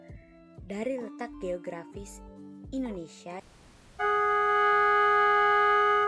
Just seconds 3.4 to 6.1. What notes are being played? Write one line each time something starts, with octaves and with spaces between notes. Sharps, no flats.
G#4 F#5